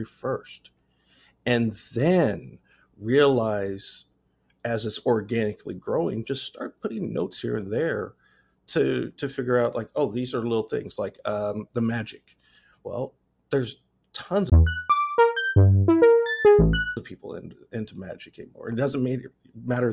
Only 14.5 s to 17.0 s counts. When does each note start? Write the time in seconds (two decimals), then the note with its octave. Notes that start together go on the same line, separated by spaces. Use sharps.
14.52 E2
14.67 F#6
14.90 D6
15.18 A#4
15.36 G6
15.56 G2
15.88 E4
16.02 A#4
16.26 A6
16.45 G#4
16.58 A1
16.73 F#6